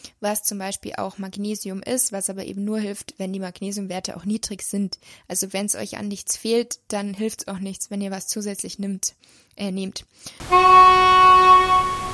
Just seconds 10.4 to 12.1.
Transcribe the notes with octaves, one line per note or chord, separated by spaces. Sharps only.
F#4 C#6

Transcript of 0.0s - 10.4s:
was zum Beispiel auch Magnesium ist, was aber eben nur hilft, wenn die Magnesiumwerte auch niedrig sind. Also wenn es euch an nichts fehlt, dann hilft es auch nichts, wenn ihr was zusätzlich nimmt, äh, nehmt.